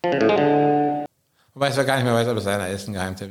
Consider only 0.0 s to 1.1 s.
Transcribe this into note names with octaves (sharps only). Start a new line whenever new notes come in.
F3
C#3
A2
G#3
D3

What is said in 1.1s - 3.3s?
Wobei ich gar nicht mehr weiß, ob es einer ist, ein Geheimtipp.